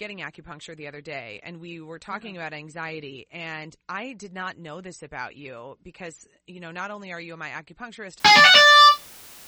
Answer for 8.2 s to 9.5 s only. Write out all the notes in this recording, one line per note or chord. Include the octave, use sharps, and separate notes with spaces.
G#4
D5
F#5
D5